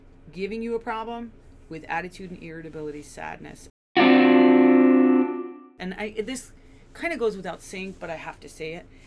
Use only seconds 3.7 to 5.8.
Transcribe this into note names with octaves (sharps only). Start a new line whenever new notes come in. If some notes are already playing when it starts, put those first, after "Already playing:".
C4 D4 F4 F#4